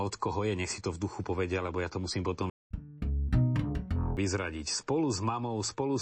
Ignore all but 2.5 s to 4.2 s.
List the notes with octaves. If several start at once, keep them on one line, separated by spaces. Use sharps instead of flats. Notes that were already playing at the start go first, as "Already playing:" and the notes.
D3
C#2
B2 D#4
C#2 D3
F#3
E1